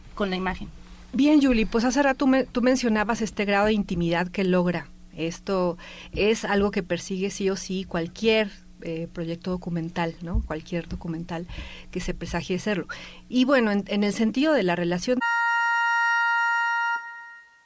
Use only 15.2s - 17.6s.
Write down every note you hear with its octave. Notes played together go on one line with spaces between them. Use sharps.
A#5 F6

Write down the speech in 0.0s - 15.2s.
con la imagen? Bien, Julie, pues hace rato me, tú mencionabas este grado de intimidad que logra. Esto es algo que persigue sí o sí cualquier eh, proyecto documental, ¿no? Cualquier documental que se presagie serlo. Y bueno, en, el sentido de la relación